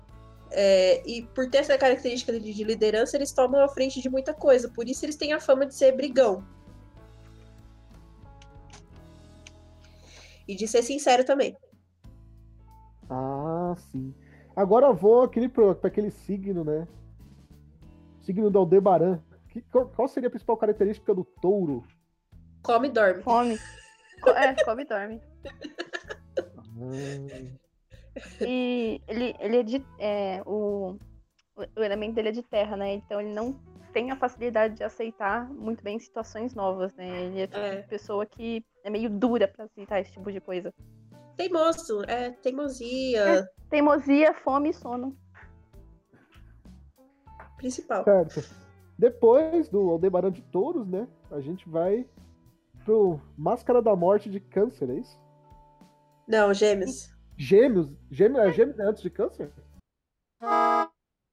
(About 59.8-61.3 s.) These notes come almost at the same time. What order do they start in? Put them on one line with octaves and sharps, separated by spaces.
A#3 G#4 E4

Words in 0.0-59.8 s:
é, e por ter essa característica de, de liderança, eles tomam a frente de muita coisa. Por isso eles têm a fama de ser brigão. E de ser sincero também. Ah, sim. Agora eu vou aquele, para aquele signo, né? Signo do Aldebaran. Que, qual, qual seria a principal característica do touro? Come e dorme. Come. Co- É, come e dorme. Ah, E ele, ele é de. É, o, o elemento dele é de terra, né? Então ele não tem a facilidade de aceitar muito bem situações novas, né? Ele é tipo É. pessoa que é meio dura pra aceitar esse tipo de coisa. Teimoso, é teimosia Teimosia, fome e sono. Principal. certo. Depois do Aldebaran de touros, né? A gente vai pro Máscara da Morte de Câncer, é isso? Não, gêmeos. Gêmeos? Gêmeos, é gêmeos antes de câncer?